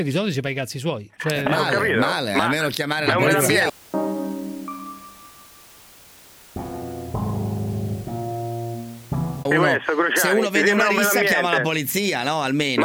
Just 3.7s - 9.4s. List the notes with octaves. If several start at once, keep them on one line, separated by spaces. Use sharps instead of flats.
G3 C#4 D#4
D6
F2 B2
D#1 G#2 C3 F#3
A#2
C#3 E3 A#3 B3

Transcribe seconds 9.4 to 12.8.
Uno, se uno vede una un rissa, chiama la polizia, no? Almeno.